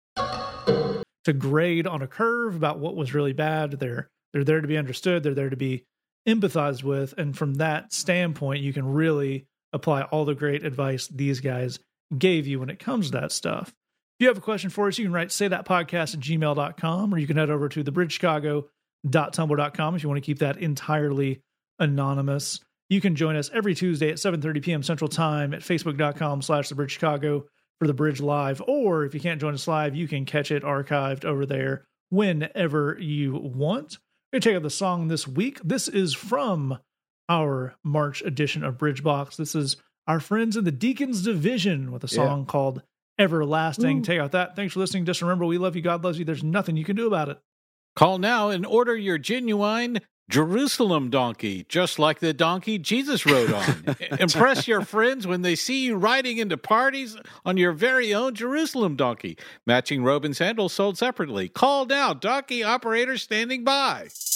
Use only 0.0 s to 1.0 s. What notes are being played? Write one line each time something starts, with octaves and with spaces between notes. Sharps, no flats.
C#5 D5 F5 F#5
D#5 A5
D3 D#3 G3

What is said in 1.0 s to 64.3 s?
to grade on a curve about what was really bad. They're they're there to be understood. They're there to be empathized with. And from that standpoint, you can really apply all the great advice these guys gave you when it comes to that stuff. If you have a question for us, you can write say that podcast at gmail.com or you can head over to thebridgechicago.tumblr.com if you want to keep that entirely anonymous. You can join us every Tuesday at 7.30 p.m. Central Time at facebook.com slash the bridge Chicago for the bridge live. Or if you can't join us live, you can catch it archived over there whenever you want. We're going to check out the song this week. This is from our March edition of Bridgebox. This is our friends in the Deacons Division with a Yeah. song called Everlasting. Take out that. Thanks for listening. Just remember, we love you. God loves you. There's nothing you can do about it. Call now and order your genuine Jerusalem donkey, just like the donkey Jesus rode on. Impress your friends when they see you riding into parties on your very own Jerusalem donkey. Matching robe and sandals sold separately. Call now, donkey operator standing by.